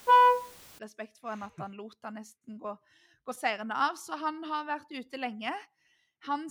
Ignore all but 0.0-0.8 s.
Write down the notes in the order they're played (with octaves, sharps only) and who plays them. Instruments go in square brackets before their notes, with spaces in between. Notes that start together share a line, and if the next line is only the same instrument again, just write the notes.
[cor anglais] B4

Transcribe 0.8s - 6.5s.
respekt for han at han lot han nesten gå, gå seirende av. Så han har vært ute lenge. Han